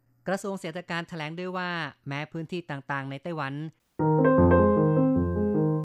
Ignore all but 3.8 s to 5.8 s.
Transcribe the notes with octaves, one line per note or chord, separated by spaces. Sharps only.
D#3 A#4
C4
C5
F2
C5
G#3
D#3
C4
F2
G#3
D#3